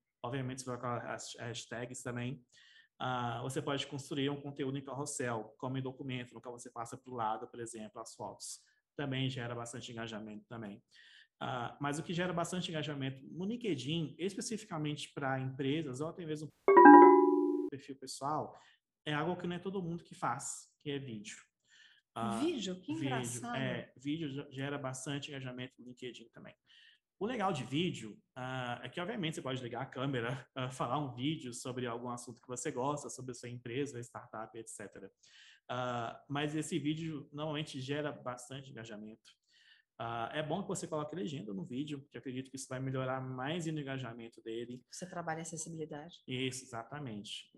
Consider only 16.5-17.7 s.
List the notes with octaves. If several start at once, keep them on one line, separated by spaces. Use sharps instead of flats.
G4
F4
D4
F4
F#4